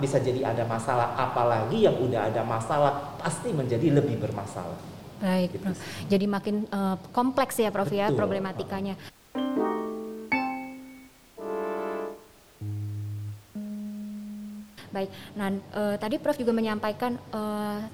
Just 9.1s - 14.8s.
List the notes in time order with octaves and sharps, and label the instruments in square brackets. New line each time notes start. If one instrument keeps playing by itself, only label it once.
[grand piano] C4 D4 G7
[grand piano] A3 [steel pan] D#4 F#4 G4
[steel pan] C4 A5 [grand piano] C#7
[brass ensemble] G3 G#3 D4 E4 F4 A4
[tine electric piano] G#2
G#3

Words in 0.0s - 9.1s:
bisa jadi ada masalah apalagi yang udah ada masalah pasti menjadi lebih bermasalah Baik, gitu. Prof. Jadi makin uh, kompleks ya, Prof ya, Betul. ya problematikanya.